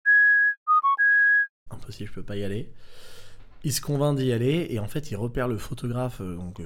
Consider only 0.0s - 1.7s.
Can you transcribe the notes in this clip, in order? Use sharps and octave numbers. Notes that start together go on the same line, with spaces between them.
G#6
D#6
C#6
G#6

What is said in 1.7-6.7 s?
impossible, je peux pas y aller. Il se convainc d'y aller et en fait il repère le photographe, euh, donc le